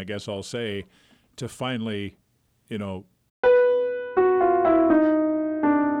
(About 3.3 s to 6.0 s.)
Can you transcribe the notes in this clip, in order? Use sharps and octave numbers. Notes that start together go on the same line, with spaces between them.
B4
F#4
F4
E4
D#4
D4